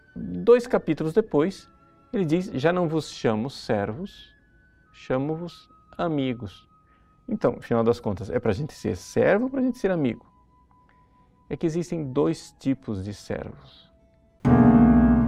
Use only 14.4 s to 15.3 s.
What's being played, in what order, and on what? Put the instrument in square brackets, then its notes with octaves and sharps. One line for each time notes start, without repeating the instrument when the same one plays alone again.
[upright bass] B1 [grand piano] E2 [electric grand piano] D3 A3 A#3